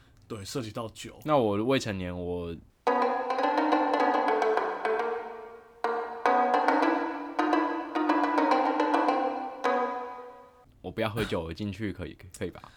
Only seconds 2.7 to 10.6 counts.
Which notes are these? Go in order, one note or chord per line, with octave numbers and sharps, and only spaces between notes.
B3 C#4
C4
C4
C#4
C4 D4
C#4 D#4
C4 D4
D4
B3 C#4
C4 D4
A3
A3
G3
A3
A#3
A#3
B3 C#4
C4 D4
C#4 D#4
D4 E4
D#4 F4
D4 E4
D#4 F4
D4 E4
D4 E4
C#4 D#4
C4 D4
C#4 D#4
C4 D4
D4 E4
C4
B3 C#4